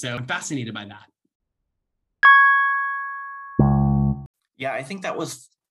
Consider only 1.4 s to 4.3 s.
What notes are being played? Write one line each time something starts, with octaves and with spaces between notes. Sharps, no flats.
C#6 G#6
C#2